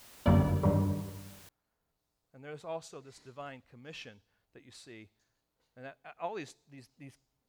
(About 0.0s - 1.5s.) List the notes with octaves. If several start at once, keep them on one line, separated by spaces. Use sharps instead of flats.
G1 F#2 D3 G3 A#3 D5
G2 D#3 G3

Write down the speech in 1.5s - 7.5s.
And there's also this divine commission that you see. And all these, these, these